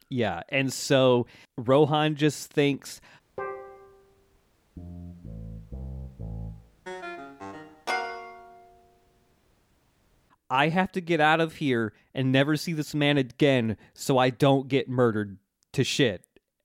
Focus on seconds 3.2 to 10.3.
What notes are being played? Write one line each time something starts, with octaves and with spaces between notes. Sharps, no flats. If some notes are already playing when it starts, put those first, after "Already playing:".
G4 C5
F2
A1
C2
A1
F#3
F4
C#3
G2
D#3
A#3 F#4 F5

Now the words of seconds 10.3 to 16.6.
I have to get out of here and never see this man again so I don't get murdered to shit.